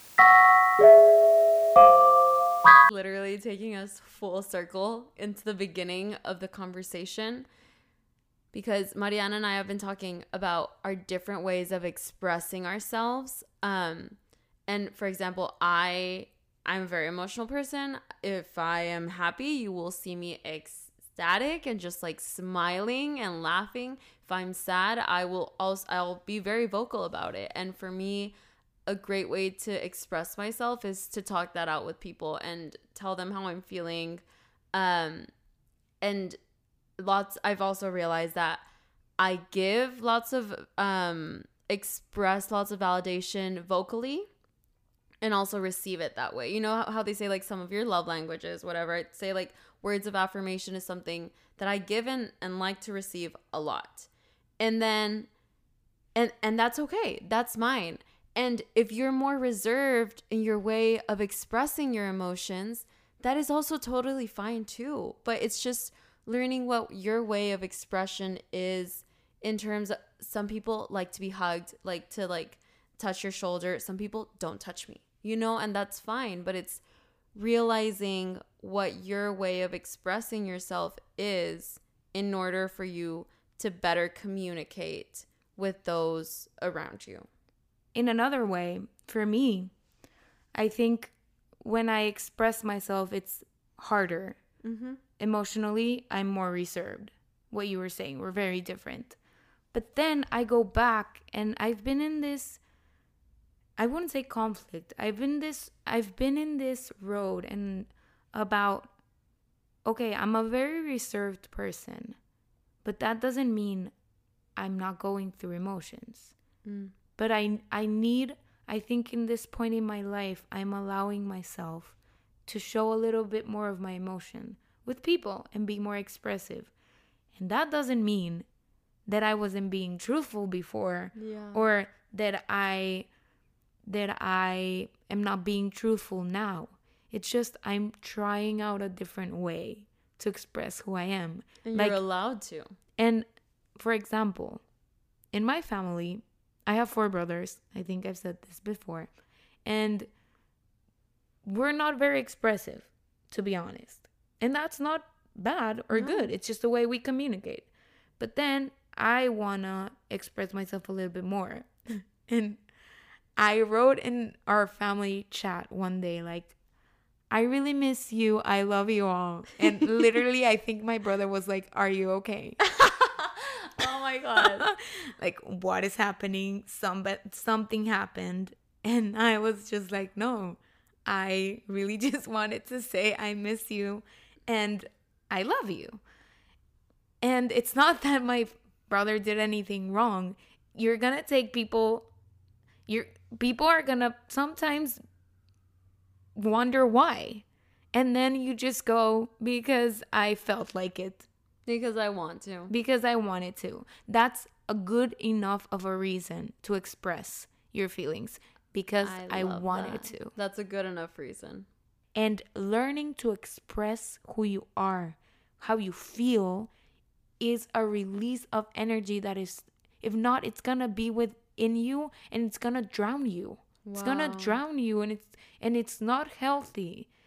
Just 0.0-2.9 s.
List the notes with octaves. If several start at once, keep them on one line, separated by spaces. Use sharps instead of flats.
F#5 C#6 E6 A#6 B6
G#4 D5 E5
C5 F5 D6
B5 C#6 D#6 G6 G#6 B6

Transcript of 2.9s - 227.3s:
literally taking us full circle into the beginning of the conversation because Mariana and I have been talking about our different ways of expressing ourselves. Um, and for example, I I'm a very emotional person. If I am happy, you will see me ecstatic and just like smiling and laughing. If I'm sad, I will also I'll be very vocal about it. And for me, a great way to express myself is to talk that out with people and tell them how I'm feeling. Um, and lots, I've also realized that I give lots of, um, express lots of validation vocally and also receive it that way. You know how, they say like some of your love languages, whatever. I'd say like words of affirmation is something that I give and, and like to receive a lot. And then and and that's okay. That's mine. And if you're more reserved in your way of expressing your emotions, that is also totally fine too. But it's just learning what your way of expression is in terms of some people like to be hugged, like to like touch your shoulder. Some people don't touch me. You know, and that's fine, but it's realizing what your way of expressing yourself is in order for you to better communicate with those around you. in another way, for me, I think when I express myself, it's harder mm-hmm. emotionally, I'm more reserved. What you were saying, we're very different. But then I go back and I've been in this I wouldn't say conflict. I've been this I've been in this road and about okay, I'm a very reserved person. But that doesn't mean I'm not going through emotions. Mm. But I I need I think in this point in my life I'm allowing myself to show a little bit more of my emotion with people and be more expressive. And that doesn't mean that I wasn't being truthful before Yeah. or that I that I am not being truthful now. It's just I'm trying out a different way to express who I am. And like you're allowed to. and for example, in my family, I have four brothers. I think I've said this before. And we're not very expressive, to be honest. And that's not bad or good. It's just the way we communicate. But then I want to express myself a little bit more. and I wrote in our family chat one day, like, I really miss you. I love you all. And literally, I think my brother was like, Are you okay? Oh my god. like, what is happening? Some, something happened. And I was just like, No, I really just wanted to say, I miss you and I love you. And it's not that my brother did anything wrong. You're going to take people, you're, people are going to sometimes wonder why. And then you just go because I felt like it, because I want to. because I wanted to. That's a good enough of a reason to express your feelings because I, love wanted that. to. That's a good enough reason. And learning to express who you are, how you feel, is a release of energy that is, if not, it's gonna be within you and it's gonna drown you. It's gonna drown you, and it's and it's not healthy.